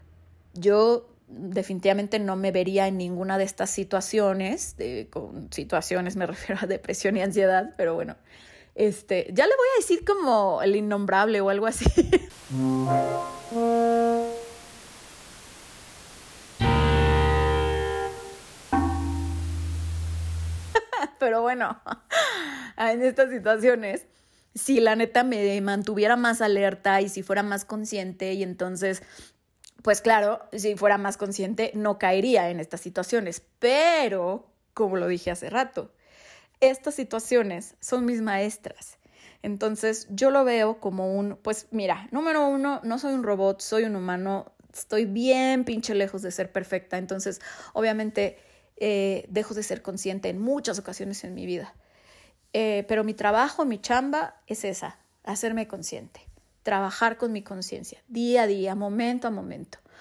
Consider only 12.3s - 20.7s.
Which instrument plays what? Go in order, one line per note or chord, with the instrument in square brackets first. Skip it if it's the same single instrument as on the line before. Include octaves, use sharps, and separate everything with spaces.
[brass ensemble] C3
F4 G#4 A4 C#5 D#5 F5
[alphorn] A#3
[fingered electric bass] D2 A#2 [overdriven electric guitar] G4 A#4
[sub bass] E2 [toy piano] C#4 E4 C#6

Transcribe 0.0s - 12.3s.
yo definitivamente no me vería en ninguna de estas situaciones, con situaciones me refiero a depresión y ansiedad, pero bueno, este, ya le voy a decir como el innombrable o algo así,